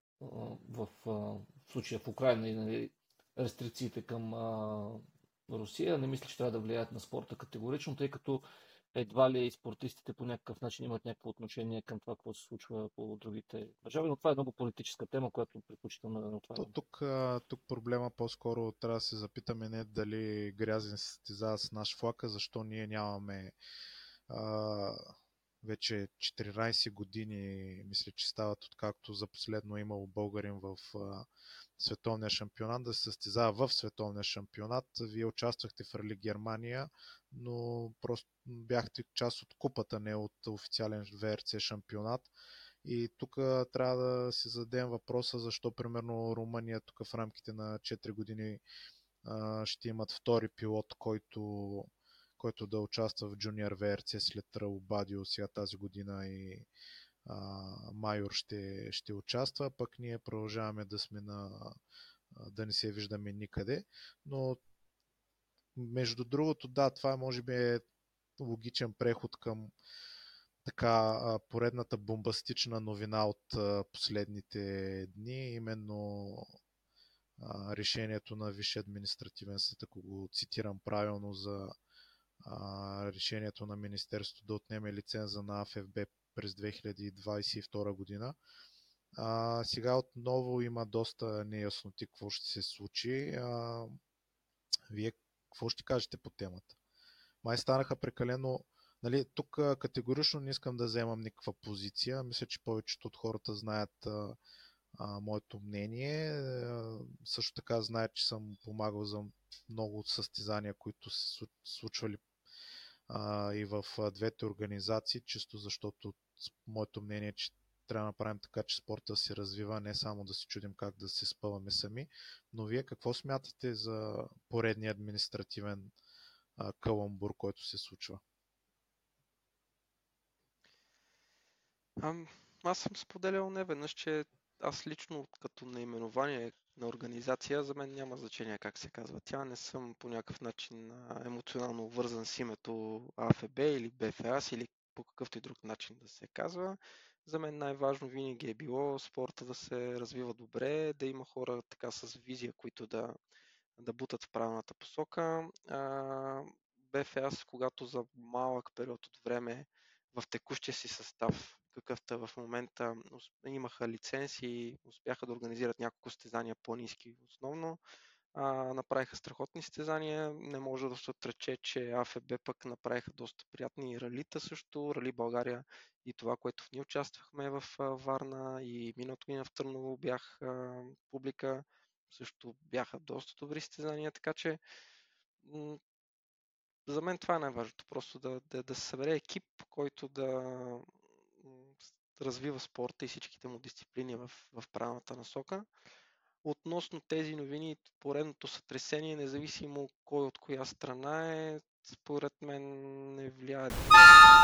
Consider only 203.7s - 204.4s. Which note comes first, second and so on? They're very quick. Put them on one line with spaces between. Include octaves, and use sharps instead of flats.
D#6 A5 F6